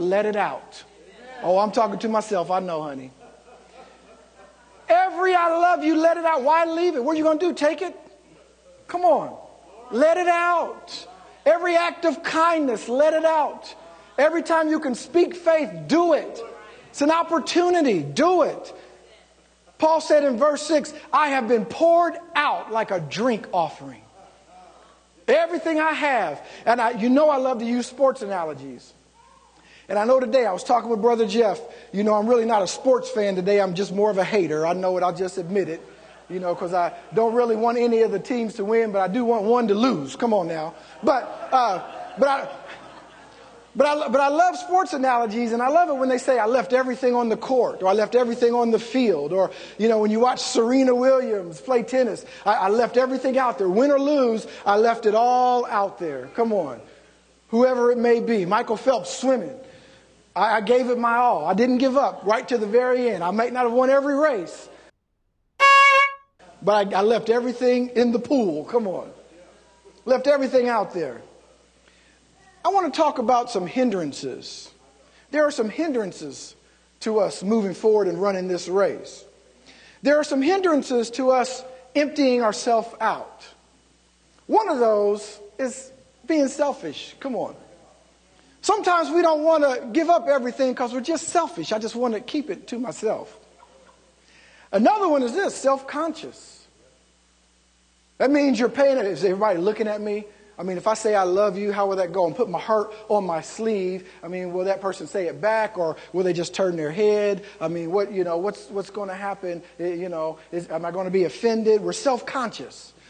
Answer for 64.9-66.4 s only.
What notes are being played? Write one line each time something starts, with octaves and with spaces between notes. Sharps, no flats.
C#5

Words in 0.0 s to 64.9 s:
let it out. Oh, I'm talking to myself. I know, honey. Every I love you, let it out. Why leave it? What are you going to do? Take it? Come on. Let it out. Every act of kindness, let it out. Every time you can speak faith, do it. It's an opportunity. Do it. Paul said in verse 6, I have been poured out like a drink offering. Everything I have. And I, you know I love to use sports analogies. And I know today, I was talking with Brother Jeff. You know, I'm really not a sports fan today. I'm just more of a hater. I know it. I'll just admit it. You know, because I don't really want any of the teams to win, but I do want one to lose. Come on now. But, uh, but I, but I, but I love sports analogies, and I love it when they say, I left everything on the court, or I left everything on the field, or, you know, when you watch Serena Williams play tennis, I, I left everything out there. Win or lose, I left it all out there. Come on. Whoever it may be. Michael Phelps swimming. I, I gave it my all. I didn't give up right to the very end. I might not have won every race,